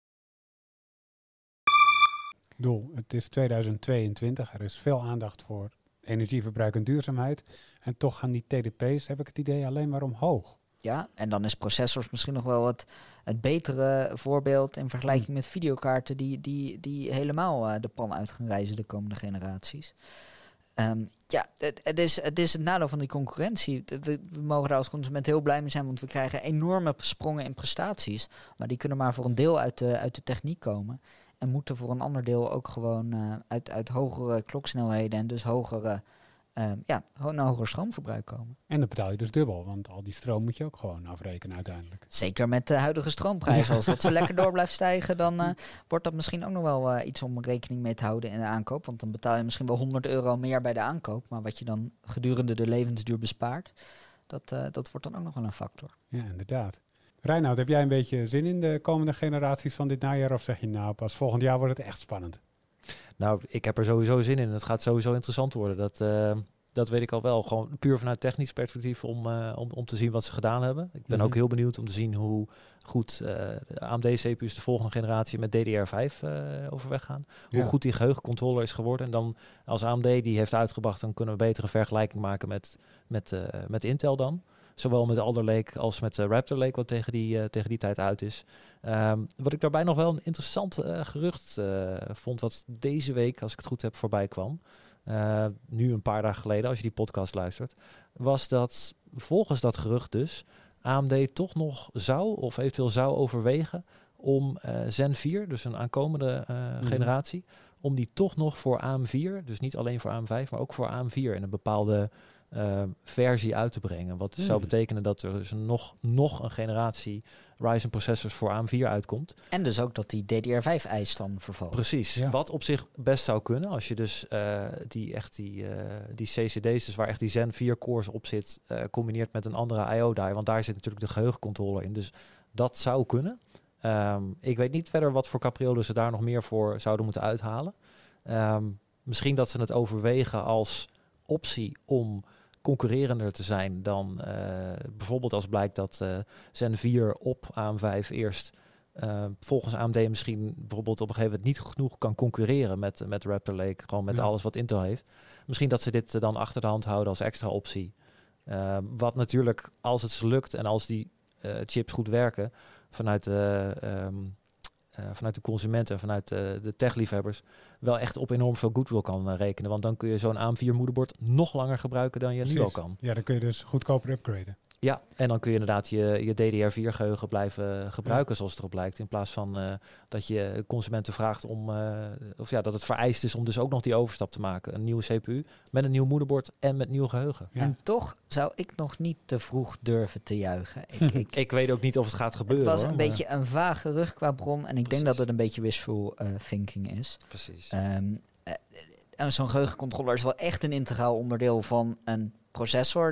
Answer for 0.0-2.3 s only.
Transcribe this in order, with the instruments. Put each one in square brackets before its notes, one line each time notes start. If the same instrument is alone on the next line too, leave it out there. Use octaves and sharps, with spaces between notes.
[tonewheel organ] D6